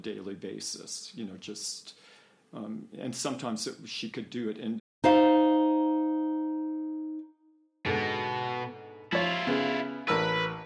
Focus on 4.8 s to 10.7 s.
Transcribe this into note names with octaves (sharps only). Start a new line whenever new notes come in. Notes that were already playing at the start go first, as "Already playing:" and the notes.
D#4 C5 F5
G#2 B2 D3
F3 E4 F4 C#5
C#3 B3
A1 A#4 B4 E6